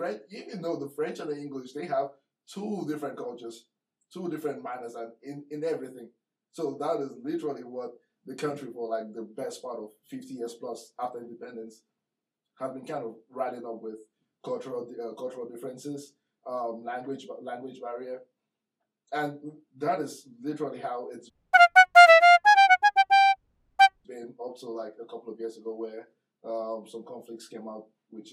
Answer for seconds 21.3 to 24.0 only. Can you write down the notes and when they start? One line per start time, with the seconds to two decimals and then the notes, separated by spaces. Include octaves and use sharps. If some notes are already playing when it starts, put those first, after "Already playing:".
21.54 F#5
21.58 F5
21.76 F#5
21.95 F5
22.08 E5
22.21 F5
22.45 G#5
22.56 G5
22.69 F#5
22.83 G#5
22.96 G5
23.10 G5
23.79 G5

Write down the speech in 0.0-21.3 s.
French, even though the French and the English, they have two different cultures, two different manners, and in, in everything. So that is literally what the country for like the best part of 50 years plus after independence have been kind of riding up with cultural uh, cultural differences, um, language language barrier, and that is literally how it's